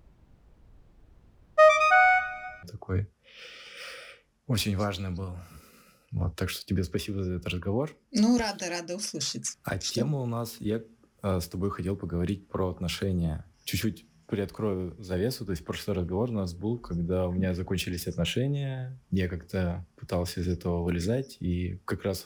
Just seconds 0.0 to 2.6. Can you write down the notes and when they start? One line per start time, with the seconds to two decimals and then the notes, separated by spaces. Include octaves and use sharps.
1.58 D#5
1.69 D6
1.80 D#6
1.91 F#5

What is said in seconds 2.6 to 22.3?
такой очень важный был. Вот, так что тебе спасибо за этот разговор. Ну, рада, рада услышать. А что? тема у нас, я э, с тобой хотел поговорить про отношения. Чуть-чуть приоткрою завесу. То есть прошлый разговор у нас был, когда у меня закончились отношения. Я как-то пытался из этого вылезать. И как раз